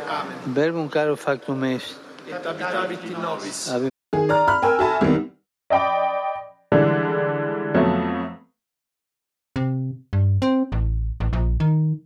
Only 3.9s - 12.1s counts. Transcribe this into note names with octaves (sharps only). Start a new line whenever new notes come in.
D#3 G#4
D5 A#5 F6
B5 F6
A#4 G5 G#5 E6
F#4 A4 E5 G#5 A5 B5
C2 D#3 G3 B3
D5 D#5 G5 B5 D6
D3 E3 G3 G#3 D4
F2 F#3 A3 B3
C3
G2
C4
A1
A1
A#1
D#3